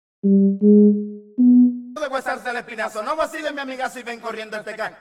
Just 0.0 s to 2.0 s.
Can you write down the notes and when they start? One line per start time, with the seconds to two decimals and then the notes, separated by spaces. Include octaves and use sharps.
0.24 G3
0.62 G#3
1.38 B3